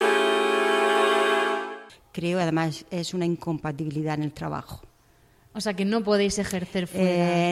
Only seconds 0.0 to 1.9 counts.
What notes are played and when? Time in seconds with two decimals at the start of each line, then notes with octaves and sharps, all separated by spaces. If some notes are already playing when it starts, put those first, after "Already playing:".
0.02 A3 C#4 E4 F4 G4 G#4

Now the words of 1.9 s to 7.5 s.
creo además es una incompatibilidad en el trabajo. O sea, que no podéis ejercer fuera.